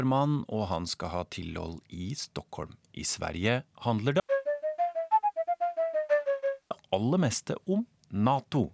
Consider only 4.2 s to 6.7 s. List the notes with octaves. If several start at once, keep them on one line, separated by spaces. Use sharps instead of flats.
C#5
D5
D#5
F5
E5
A5
G#5
E5
F5
F5
E5
D#5
D5
C#5
C#5